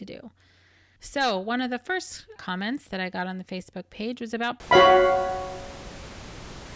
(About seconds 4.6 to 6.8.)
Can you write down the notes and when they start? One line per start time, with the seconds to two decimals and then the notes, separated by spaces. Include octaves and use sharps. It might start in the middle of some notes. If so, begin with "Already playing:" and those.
4.71 F#4 C#5 F5 B5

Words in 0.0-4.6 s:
do. So, one of the first comments that I got on the Facebook page was about